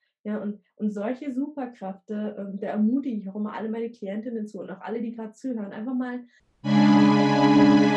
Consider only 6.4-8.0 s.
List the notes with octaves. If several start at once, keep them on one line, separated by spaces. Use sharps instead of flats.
C#3 G#3 D4 G#5 B5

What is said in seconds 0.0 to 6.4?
Ja, und, und solche Superkräfte, ähm, da ermutige ich auch immer alle meine Klientinnen zu und auch alle, die gerade zuhören, einfach mal